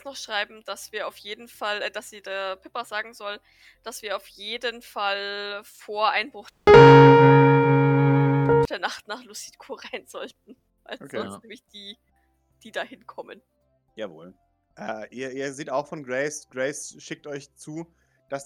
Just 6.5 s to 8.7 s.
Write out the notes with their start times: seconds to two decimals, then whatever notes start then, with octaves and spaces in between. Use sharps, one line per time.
6.67 G#4
6.73 C#3 A#4
7.20 C#3
7.67 C#3
8.49 A#4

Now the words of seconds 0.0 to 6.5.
noch schreiben, dass wir auf jeden Fall, äh, dass sie der Pippa sagen soll, dass wir auf jeden Fall vor Einbruch